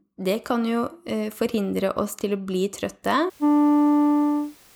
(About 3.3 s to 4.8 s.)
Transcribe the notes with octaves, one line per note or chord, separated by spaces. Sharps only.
D4